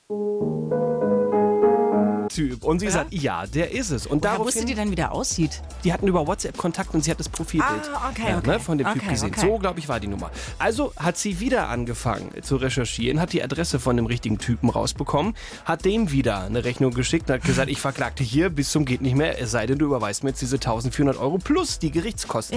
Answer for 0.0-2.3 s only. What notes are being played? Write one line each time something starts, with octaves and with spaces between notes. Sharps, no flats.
G#3
D#2
A#3 B4
G#2 B4
G#2 G#4
A#3 G#4
G#2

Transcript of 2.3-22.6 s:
Typ? Und sie Ja? sagt, ja, der ist es. Und Woher daraufhin, wusstet ihr denn, wie der aussieht? die hatten über WhatsApp Kontakt und sie hat das Profilbild Ah, okay, ja, okay. Ne, von dem Typ Okay, gesehen. okay. So, glaube ich, war die Nummer. Also hat sie wieder angefangen zu recherchieren, hat die Adresse von dem richtigen Typen rausbekommen, hat dem wieder eine Rechnung geschickt und hat gesagt, ich verklagte hier bis zum geht nicht mehr, es sei denn, du überweist mir jetzt diese 1400 Euro plus die Gerichtskosten,